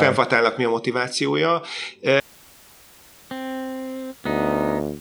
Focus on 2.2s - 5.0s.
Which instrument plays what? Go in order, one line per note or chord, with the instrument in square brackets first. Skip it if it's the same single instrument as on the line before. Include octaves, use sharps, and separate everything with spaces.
[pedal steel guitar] C4
[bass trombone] D2 [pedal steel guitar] B3 D#4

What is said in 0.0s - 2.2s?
Fennfatálnak mi a motivációja,